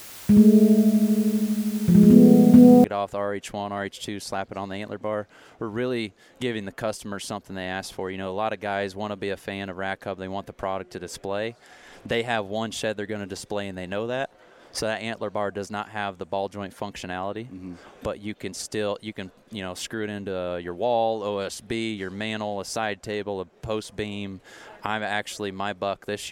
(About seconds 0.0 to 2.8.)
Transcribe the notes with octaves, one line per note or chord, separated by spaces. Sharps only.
G#3
A3
F3
G#3
A3
B3
B3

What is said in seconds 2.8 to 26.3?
it off the RH1, RH2, slap it on the antler bar. We're really giving the customer something they ask for. You know, a lot of guys want to be a fan of Rack Hub. They want the product to display. They have one shed they're going to display, and they know that. So that antler bar does not have the ball joint functionality, Mm-hmm. but you can still you can you know screw it into your wall, OSB, your mantle, a side table, a post beam. I'm actually my buck this